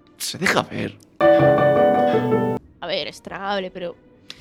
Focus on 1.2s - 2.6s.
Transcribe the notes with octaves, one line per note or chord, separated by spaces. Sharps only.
E3 D5 F#5
C#2 D5 F#5
C#3 D5 F#5
B3 D5 F#5
B3 D5 F#5
B2 A4
G3 A4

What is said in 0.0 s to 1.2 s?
se deja ver.